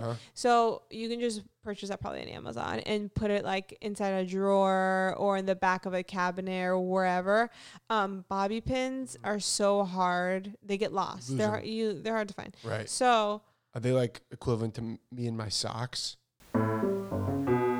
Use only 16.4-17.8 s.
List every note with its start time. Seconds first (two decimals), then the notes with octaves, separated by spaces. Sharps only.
16.54 A2
16.83 G3
17.11 G1
17.28 C#3
17.47 B2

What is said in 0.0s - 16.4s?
Uh-huh. So you can just purchase that probably on Amazon and put it like inside a drawer or in the back of a cabinet or wherever. Um, bobby pins are so hard; they get lost. Lose They're hard, you they're hard to find. Right. So Are they like equivalent to m- me and my socks?